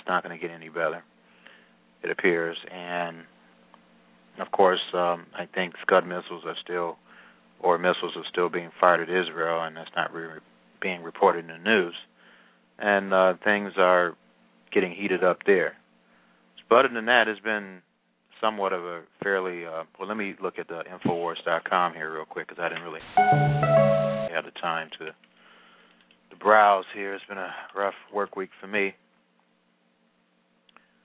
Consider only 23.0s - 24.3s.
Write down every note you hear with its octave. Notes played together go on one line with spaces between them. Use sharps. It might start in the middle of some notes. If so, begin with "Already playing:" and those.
G#3 F#5
D3
D2
D2 E5
G#3 C#5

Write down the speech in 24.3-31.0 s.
have the time to to browse here. It's been a rough work week for me.